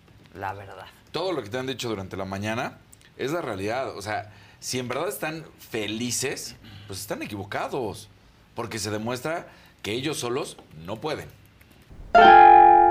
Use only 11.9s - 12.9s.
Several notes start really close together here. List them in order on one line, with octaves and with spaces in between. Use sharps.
F5 A4 G5 F4 G#5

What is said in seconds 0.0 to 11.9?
la verdad. Todo lo que te han dicho durante la mañana es la realidad. O sea, si en verdad están felices, pues están equivocados. Porque se demuestra que ellos solos no pueden.